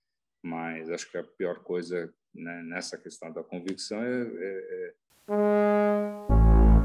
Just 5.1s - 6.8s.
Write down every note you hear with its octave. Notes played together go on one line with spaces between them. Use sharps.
G#3
A1 C#4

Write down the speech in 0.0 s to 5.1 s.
Mas acho que a pior coisa né, nessa questão da convicção é, é, é,